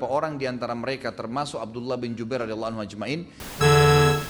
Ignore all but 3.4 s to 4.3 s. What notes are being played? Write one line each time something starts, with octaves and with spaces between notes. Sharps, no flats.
E2 D3 E6 G#6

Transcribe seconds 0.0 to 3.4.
orang di antara mereka termasuk Abdullah bin Jubair radhiyallahu anhu ajmain